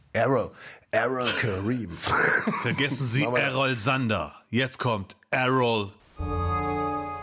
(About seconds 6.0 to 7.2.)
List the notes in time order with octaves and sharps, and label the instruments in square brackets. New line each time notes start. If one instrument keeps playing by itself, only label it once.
[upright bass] F2 [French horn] D3 [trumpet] G#4 [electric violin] C#5 D#6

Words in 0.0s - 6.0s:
Errol. Errol Karim. Vergessen Sie Errol Sander. Jetzt kommt Errol